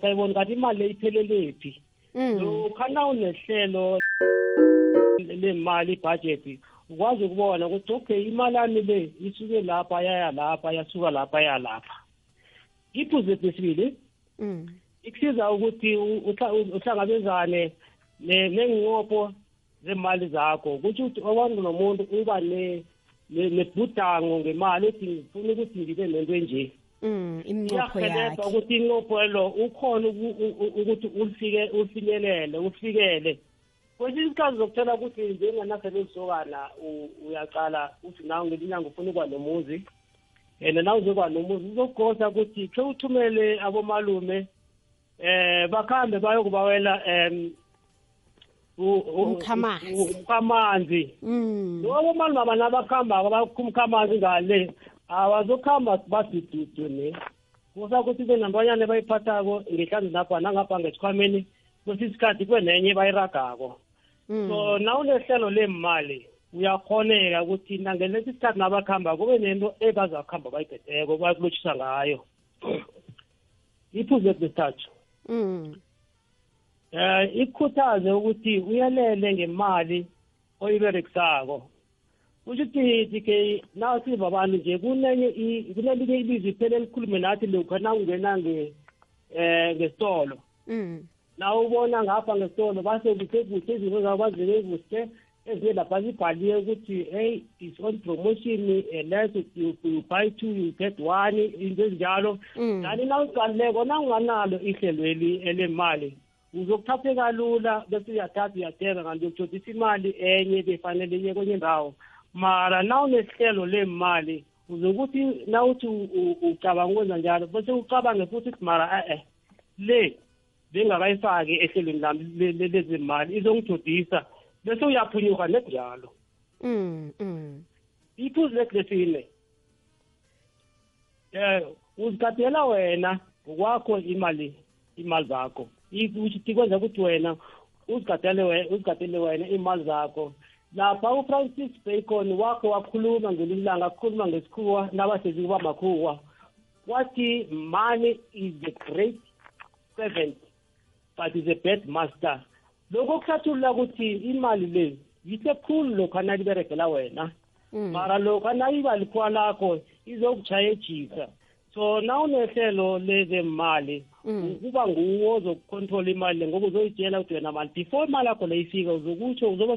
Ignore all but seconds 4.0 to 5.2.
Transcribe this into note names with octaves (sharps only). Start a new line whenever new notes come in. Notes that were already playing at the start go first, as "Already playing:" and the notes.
Already playing: G6 A6
F#4 A#4 C#5
D#4 F#4 B4
F4 A#4 C#5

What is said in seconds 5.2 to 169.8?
lemali ibudget ukwazi ukubona ukuthi okay imali yami le isuke lapha yaya lapha yasuka lapha yaya lapha. Iphuze lesibili ikusiza ukuthi uhlangabezane nenginqopho zemali zakho. Ukuthi abantu nomuntu uba nebhudango ngemali ethi ngifuna ukuthi ngibe nento enje. Mm, yakhe. ukuthi inqopho elo ukhona ukuthi ulifike ufinyelele ufikele. Kwesinye isikhathi zokuthola ukuthi njengenasele lisokana uyaqala uthi nawe ngelinyanga ufuna ukuba nomuzi and nawe uzokuba nomuzi uzokugosa ukuthi khe uthumele abomalume eh bakhambe bayokubawela um umkhamanzi. umkhamanzi. Mm. Ngoba manje baba nabakhamba abakhumkhamanzi ngale abazokhamba basidudu ne. Kusakuthi benantwanyana bayiphathako ngehlanzi napha nangapha ngesikhwameni kwesinye isikhathi kwenenye bayiragako. So nawunehlelo lemali uyakhoneka ukuthi nangelesi isikhathi nabakhamba kube nento ebazakuhamba bayipheteko bakulotshisa ngayo. Iphuzu lesithathu. Mm. Eh ikhuthaze ukuthi uyalele ngemali oyiberekisako kusho ukuthi dk naw siva abantu nje kunenye kunelinye ilizwi iphele likhulume nathi lokhu nawungena um ngesitolo. Mm. Na ubona ngapha ngesitolo base kuhle kuhle izinto zabo bazibeke kuhle ezinye lapha zibhaliwe ukuthi hey it's on promotion uh, less you, you buy two you get one into ezinjalo. Kanti na uqalileko na unganalo ihlelweli elemali uzokuthatheka lula bese uyathatha uyathenga kanti uyokuthothisa imali enye befanele iye kwenye ndawo mara na unesihlelo lemali uzokuthi na uthi ucabanga ukwenza njalo bese ucabange futhi mara e-e le bengakayifaki ehlelweni lami lezimali izongithodisa bese uyaphunyuka nekunjalo. Iphuzu lekulesine eh uzikadela wena ngokwakho imali imali zakho. Ukuthi kwenza ukuthi wena uzigadele wena uzigadele wena imali zakho. Lapha uFrancis Bacon wakho wakhuluma ngelinye ilanga akhuluma ngesikhuwa nabahlezi bamakhuwa. Wathi money is the great servant but is a bad master. Lokho kuhlathulula ukuthi imali le yihle khulu lokhu analiberegela wena. Mara lokhu anayiba likhuwa lakho izokuchaya ejisa so na unehlelo lezemali kuba nguwo ozokucontrol imali le ngoba uzoyitshela ukuthi wena mali before imali yakho le ifika uzokutsho uzobe